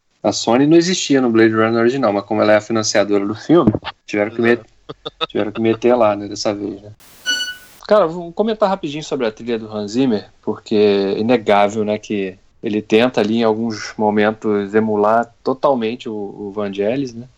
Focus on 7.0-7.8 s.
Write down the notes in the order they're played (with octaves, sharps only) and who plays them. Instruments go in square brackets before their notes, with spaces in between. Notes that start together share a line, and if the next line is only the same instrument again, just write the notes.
[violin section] F#6